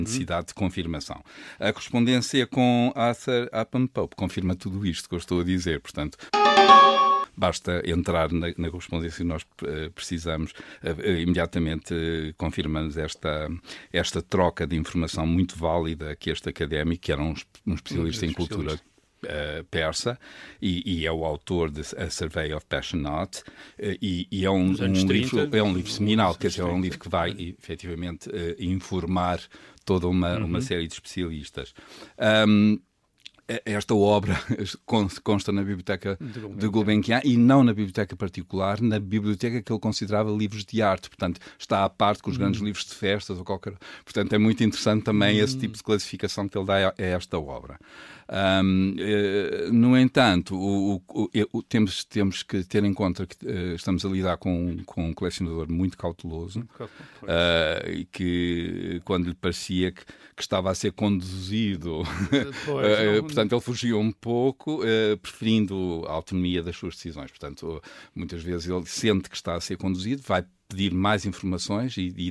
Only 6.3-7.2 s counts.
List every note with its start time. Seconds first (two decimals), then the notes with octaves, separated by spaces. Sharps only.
6.33 G#4
6.45 D5
6.57 G4
6.68 C#5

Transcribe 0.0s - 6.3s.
necessidade de confirmação. A correspondência com Arthur Appam Pope confirma tudo isto que eu estou a dizer, portanto,